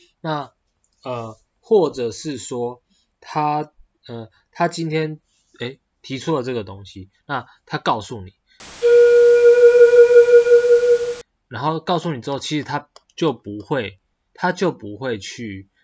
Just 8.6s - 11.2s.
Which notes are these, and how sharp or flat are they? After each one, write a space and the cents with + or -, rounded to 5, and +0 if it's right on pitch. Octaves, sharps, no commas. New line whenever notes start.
A#4 +40